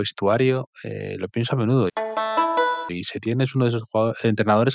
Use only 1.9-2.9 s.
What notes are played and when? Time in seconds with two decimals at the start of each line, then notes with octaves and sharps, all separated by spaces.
1.97 A3
2.17 A3
2.37 E4
2.57 B4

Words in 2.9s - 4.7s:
Y se tiene es uno de esos entrenadores